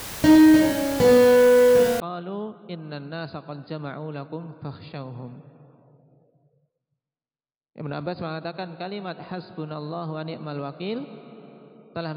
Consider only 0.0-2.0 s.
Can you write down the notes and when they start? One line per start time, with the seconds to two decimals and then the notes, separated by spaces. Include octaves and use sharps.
0.24 D#4
0.54 D#4
0.62 C#4
1.00 B3
1.75 A#3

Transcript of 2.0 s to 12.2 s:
qalu innan nasa qad jama'u lakum fakhshawhum. Ibn Abbas mengatakan kalimat hasbunallah wa ni'mal wakil telah